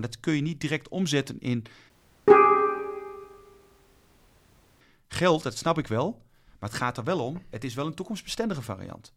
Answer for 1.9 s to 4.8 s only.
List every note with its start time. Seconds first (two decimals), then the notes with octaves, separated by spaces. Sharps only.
2.28 G4 G#4